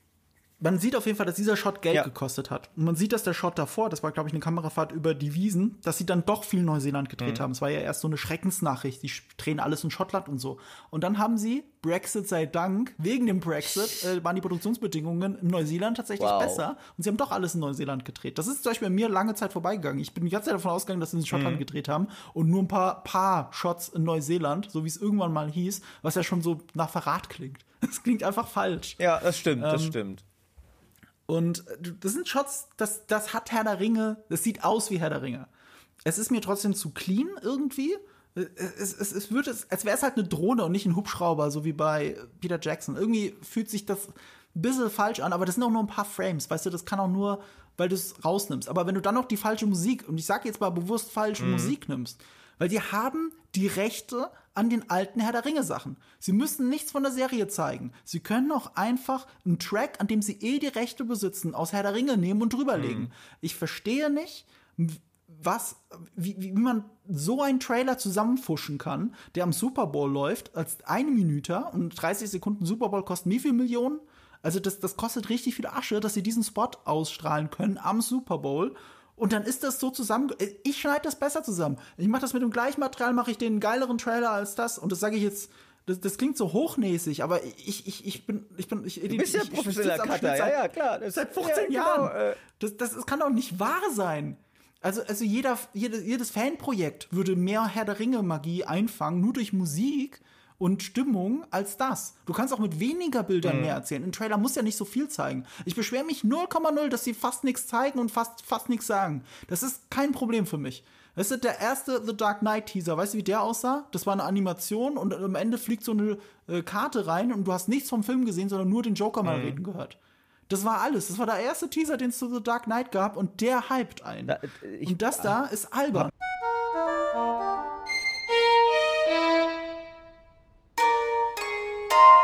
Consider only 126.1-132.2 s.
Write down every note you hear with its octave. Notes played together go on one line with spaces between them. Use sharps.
F#5
A#4
E4
D5
A#3
G4
D4
C7
A#4
D#5
E4
A#4 B4 D5
G#4 C#6
F4 D#5 A#5 C6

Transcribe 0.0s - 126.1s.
Man sieht auf jeden Fall, dass dieser Shot Geld Ja. gekostet hat. Und man sieht, dass der Shot davor, das war, glaube ich, eine Kamerafahrt über die Wiesen, dass sie dann doch viel Neuseeland gedreht haben. Es war ja erst so eine Schreckensnachricht, die drehen alles in Schottland und so. Und dann haben sie, Brexit sei Dank, wegen dem Brexit, äh, waren die Produktionsbedingungen in Neuseeland tatsächlich Wow. besser. Und sie haben doch alles in Neuseeland gedreht. Das ist zum Beispiel bei mir lange Zeit vorbeigegangen. Ich bin die ganze Zeit davon ausgegangen, dass sie in Schottland gedreht haben und nur ein paar, paar Shots in Neuseeland, so wie es irgendwann mal hieß, was ja schon so nach Verrat klingt. Es klingt einfach falsch. Ja, das stimmt, das Ähm, stimmt. Und äh, das sind Shots, das, das hat Herr der Ringe, das sieht aus wie Herr der Ringe. Es ist mir trotzdem zu clean irgendwie. Äh, Es, es, es wird, es, als wäre es halt eine Drohne und nicht ein Hubschrauber, so wie bei Peter Jackson. Irgendwie fühlt sich das ein bisschen falsch an, aber das sind auch nur ein paar Frames, weißt du, das kann auch nur, weil du es rausnimmst. Aber wenn du dann noch die falsche Musik, und ich sage jetzt mal bewusst falsche Musik nimmst, weil die haben die Rechte an den alten Herr der Ringe Sachen. Sie müssen nichts von der Serie zeigen. Sie können auch einfach einen Track, an dem sie eh die Rechte besitzen, aus Herr der Ringe nehmen und drüberlegen. Ich verstehe nicht, was, wie, wie man so einen Trailer zusammenfuschen kann, der am Super Bowl läuft, als eine Minute und 30 Sekunden Super Bowl kosten wie viel Millionen? Also das, das kostet richtig viel Asche, dass sie diesen Spot ausstrahlen können am Super Bowl. Und dann ist das so zusammen. Ich schneide das besser zusammen. Ich mache das mit dem gleichen Material, mache ich den geileren Trailer als das. Und das sage ich jetzt. Das, das klingt so hochnäsig, aber ich, ich, ich bin, ich bin, ich, Du bist ja professioneller Cutter, ja, ja, klar. Seit 15 ja, genau, Jahren. äh. Das, das, das kann doch nicht wahr sein. Also, also jeder, jedes, jedes Fanprojekt würde mehr Herr der Ringe Magie einfangen, nur durch Musik und Stimmung als das. Du kannst auch mit weniger Mhm. Bildern mehr erzählen. Ein Trailer muss ja nicht so viel zeigen. Ich beschwere mich 0,0, dass sie fast nichts zeigen und fast, fast nichts sagen. Das ist kein Problem für mich. Das ist der erste The Dark Knight Teaser. Weißt du, wie der aussah? Das war eine Animation und am Ende fliegt so eine äh, Karte rein und du hast nichts vom Film gesehen, sondern nur den Joker Mhm. mal reden gehört. Das war alles. Das war der erste Teaser, den es zu The Dark Knight gab und der hypt einen. Da, äh, ich- und das da ist albern.